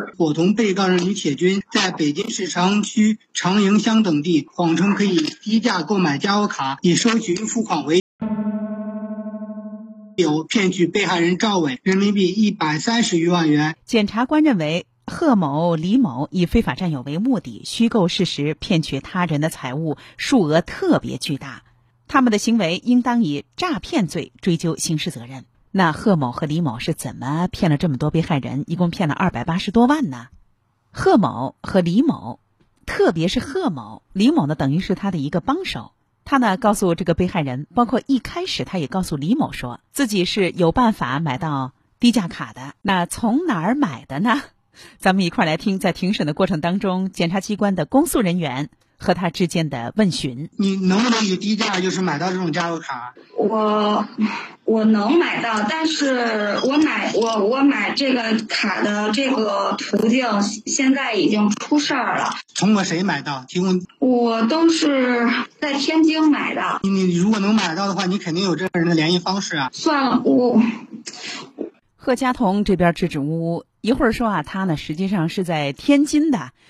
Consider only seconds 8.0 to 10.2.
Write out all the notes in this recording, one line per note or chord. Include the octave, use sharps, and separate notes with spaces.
G#3 A3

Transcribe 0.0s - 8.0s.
伙同被告人李铁军在北京市朝阳区长营乡等地谎称可以低价购买加油卡，以收取预付款为。